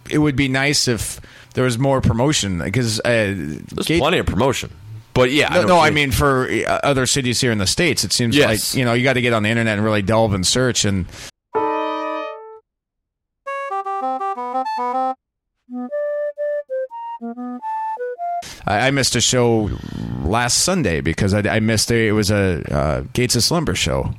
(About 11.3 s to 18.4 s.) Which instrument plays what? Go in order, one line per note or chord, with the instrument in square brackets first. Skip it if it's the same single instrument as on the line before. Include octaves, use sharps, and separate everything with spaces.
[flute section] D#4 B5 [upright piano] A4 [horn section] D5 D#5
[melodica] C#5
G4
G4
C4
G4
B3
C4
A5
B3
C4
[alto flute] B3
D5
D5
C5
A#5
A#3
B3
A5
B4
F5